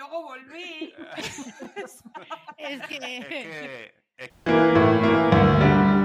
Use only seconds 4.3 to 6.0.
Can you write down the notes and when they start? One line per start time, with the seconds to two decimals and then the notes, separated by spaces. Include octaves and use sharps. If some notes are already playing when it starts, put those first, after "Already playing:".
4.46 E3 A#3
4.75 A2
5.03 E3 A#3
5.32 D2
5.61 D3 G3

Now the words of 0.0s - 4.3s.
luego volví. Es que... Es que, es